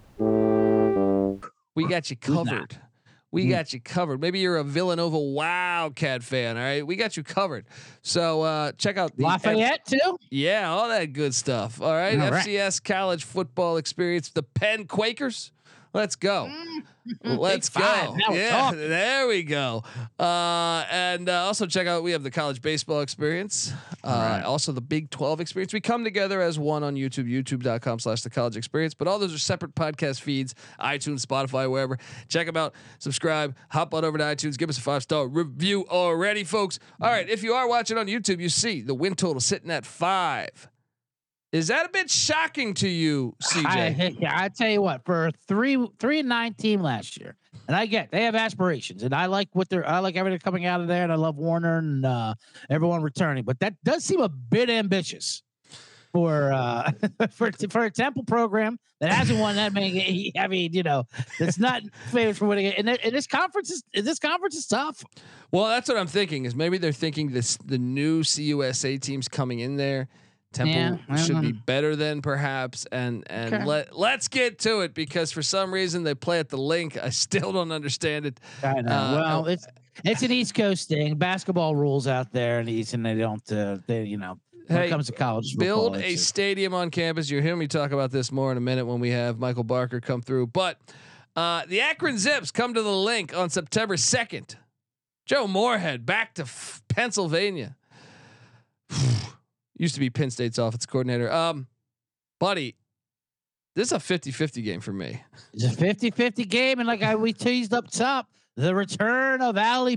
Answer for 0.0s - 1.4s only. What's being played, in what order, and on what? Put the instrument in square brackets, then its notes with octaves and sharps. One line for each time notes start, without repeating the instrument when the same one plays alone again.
[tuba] A2 [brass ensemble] G4
[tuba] G2